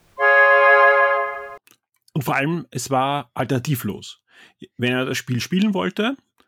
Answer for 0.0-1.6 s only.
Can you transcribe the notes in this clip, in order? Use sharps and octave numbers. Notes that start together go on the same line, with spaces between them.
G#4 C#5 F5 C6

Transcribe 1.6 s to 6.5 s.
Und vor allem, es war alternativlos. Wenn er das Spiel spielen wollte,